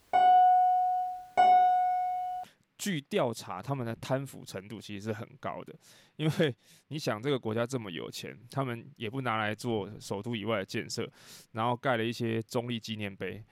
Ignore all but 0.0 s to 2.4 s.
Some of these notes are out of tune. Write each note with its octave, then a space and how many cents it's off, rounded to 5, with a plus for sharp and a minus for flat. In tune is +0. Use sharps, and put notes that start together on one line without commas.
F#5 -20
F#5 -25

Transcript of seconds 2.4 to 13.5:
据调查，他们的贪腐程度其实是很高的，因为你想，这个国家这么有钱，他们也不拿来做首都以外的建设，然后盖了一些中立纪念碑。